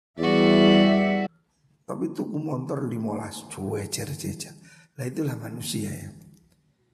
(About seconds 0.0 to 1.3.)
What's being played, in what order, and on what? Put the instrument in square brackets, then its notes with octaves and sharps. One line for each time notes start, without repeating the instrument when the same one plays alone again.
[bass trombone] E2 [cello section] G3 E5 [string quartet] F#4 D5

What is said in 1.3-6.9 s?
Tapi tuku motor 15 cuecer jejer. Lah itulah manusia ya.